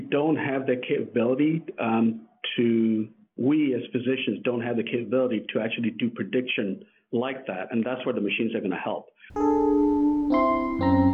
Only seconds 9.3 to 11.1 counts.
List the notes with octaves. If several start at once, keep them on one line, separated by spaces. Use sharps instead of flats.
D4 G#4 A4
C4 E4 C6
F#2 C4 C#4 A#5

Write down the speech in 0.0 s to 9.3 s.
don't have the capability um, to we as physicians don't have the capability to actually do prediction like that, and that's where the machines are going to help.